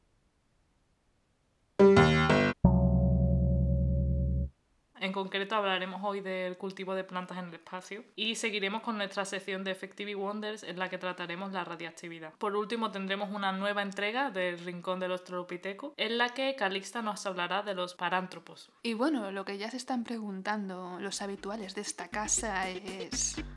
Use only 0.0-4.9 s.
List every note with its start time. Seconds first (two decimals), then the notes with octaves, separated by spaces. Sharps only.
1.79 G3
1.97 D#2
2.30 G1
2.64 C#2 C3 F3 F#3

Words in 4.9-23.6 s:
En concreto hablaremos hoy del cultivo de plantas en el espacio y seguiremos con nuestra sección de Effective Wonders en la que trataremos la radiactividad. Por último tendremos una nueva entrega del Rincón del Australopiteco en la que Calixta nos hablará de los parántropos. Y bueno, lo que ya se están preguntando los habituales de esta casa es...